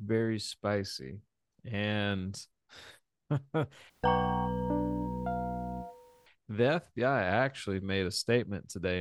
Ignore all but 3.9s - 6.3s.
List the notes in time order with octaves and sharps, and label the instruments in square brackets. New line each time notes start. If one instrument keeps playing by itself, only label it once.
[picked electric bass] B1 [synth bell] B4 A#5 [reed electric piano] F#5 G5 C#6
[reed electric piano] D4
F5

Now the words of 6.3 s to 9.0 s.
FBI actually made a statement today